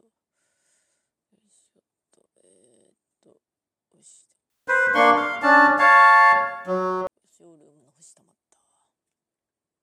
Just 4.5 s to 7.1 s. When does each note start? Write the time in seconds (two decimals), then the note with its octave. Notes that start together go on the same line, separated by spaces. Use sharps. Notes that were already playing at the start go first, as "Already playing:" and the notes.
4.68 B4 C5
4.95 A#3 D4 C6 C#6
5.17 F5
5.42 C#4 D4 A5
5.79 C#5 F5 A5
6.66 F#3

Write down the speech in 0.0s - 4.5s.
よいしょっと、えー、っと、よし、